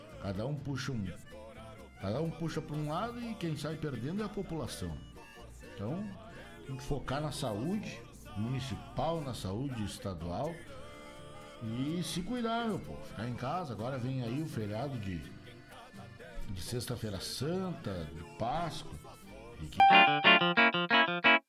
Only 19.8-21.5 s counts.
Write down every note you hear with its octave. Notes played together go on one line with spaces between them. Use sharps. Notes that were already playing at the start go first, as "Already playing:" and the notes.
Already playing: G5
F#3 A3 D4 F4
D3
F#3 A3 D4 F4
F3
A#3 C#4 E4
F3
A#3 C#4 E4
F3
A#3 C#4 E4